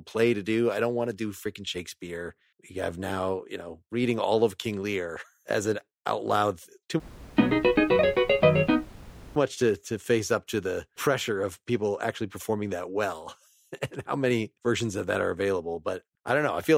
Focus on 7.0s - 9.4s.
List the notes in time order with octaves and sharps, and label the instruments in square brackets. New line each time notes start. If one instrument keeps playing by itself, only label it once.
[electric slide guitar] B2 F#3 B3 D#4
D#4 G#4
F#4 B4
D#4 G#4
F#2 D#3 F#3 F#4 B4
D#5
G#4 C#5
F#4 B4
G#4 C#5
F#2 D#3 F#3 B4 D#5
G#4 C#5
B3 D#4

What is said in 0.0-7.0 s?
play to do. I don't want to do freaking Shakespeare. We have now, you know, reading all of King Lear as an out loud too